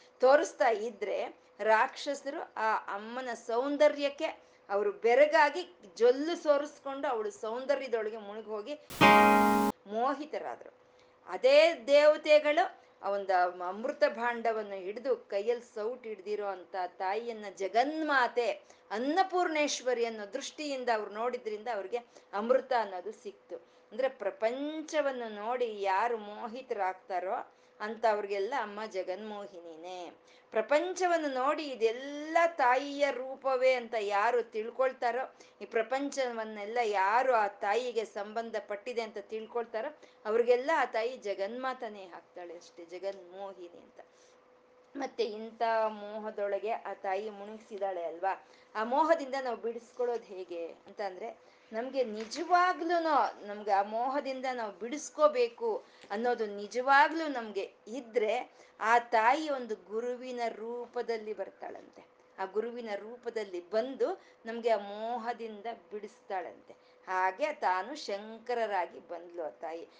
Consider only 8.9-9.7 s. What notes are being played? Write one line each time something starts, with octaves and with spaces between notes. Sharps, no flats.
G#3 A#3 C#4 D#4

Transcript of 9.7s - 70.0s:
ಮೋಹಿತರಾದ್ರು. ಅದೇ ದೇವತೆಗಳು ಆ ಒಂದು ಅಮೃತ ಭಾಂಡವನ್ನು ಹಿಡಿದು ಕೈಯಲ್ಲಿ ಸೌಟ್ ಹಿಡ್ದಿರೋ ಅಂತ ತಾಯಿಯನ್ನ ಜಗನ್ಮಾತೆ ಅನ್ನಪೂರ್ಣೇಶ್ವರಿ ಅನ್ನೋ ದೃಷ್ಟಿಯಿಂದ ಅವ್ರು ನೋಡಿದ್ರಿಂದ ಅವ್ರಿಗೆ ಅಮೃತ ಅನ್ನೋದು ಸಿಕ್ತು. ಅಂದ್ರೆ ಪ್ರಪಂಚವನ್ನು ನೋಡಿ ಯಾರು ಮೋಹಿತರಾಗ್ತಾರೋ ಅಂತ ಅವ್ರಿಗೆಲ್ಲ ಅಮ್ಮ ಜಗನ್ಮೋಹಿನಿನೇ. ಪ್ರಪಂಚವನ್ನು ನೋಡಿ ಇದೆಲ್ಲ ತಾಯಿಯ ರೂಪವೇ ಅಂತ ಯಾರು ತಿಳ್ಕೊಳ್ತಾರೋ, ಈ ಪ್ರಪಂಚವನ್ನೆಲ್ಲ ಯಾರು ಆ ತಾಯಿಗೆ ಸಂಬಂಧಪಟ್ಟಿದೆ ಅಂತ ತಿಳ್ಕೊಳ್ತಾರೋ, ಅವ್ರಿಗೆಲ್ಲ ಆ ತಾಯಿ ಜಗನ್ಮಾತನೇ ಹಾಕ್ತಾಳೆ ಅಷ್ಟೇ, ಜಗನ್ಮೋಹಿನಿ ಅಂತ. ಮತ್ತೆ ಇಂಥ ಮೋಹದೊಳಗೆ ಆ ತಾಯಿ ಮುಣುಗಿಸಿದಾಳೆ ಅಲ್ವಾ? ಆ ಮೋಹದಿಂದ ನಾವು ಬಿಡಿಸ್ಕೊಳ್ಳೋದು ಹೇಗೆ ಅಂತ ನಮ್ಗೆ ನಿಜವಾಗ್ಲೂ ನಮ್ಗೆ ಆ ಮೋಹದಿಂದ ನಾವು ಬಿಡಿಸ್ಕೋಬೇಕು ಅನ್ನೋದು ನಿಜವಾಗ್ಲೂ ನಮ್ಗೆ ಇದ್ರೆ ಆ ತಾಯಿ ಒಂದು ಗುರುವಿನ ರೂಪದಲ್ಲಿ ಬರ್ತಾಳಂತೆ. ಆ ಗುರುವಿನ ರೂಪದಲ್ಲಿ ಬಂದು ನಮ್ಗೆ ಆ ಮೋಹದಿಂದ ಬಿಡಿಸ್ತಾಳಂತೆ. ಹಾಗೆ ತಾನು ಶಂಕರರಾಗಿ ಬಂದ್ಲು ಆ ತಾಯಿ.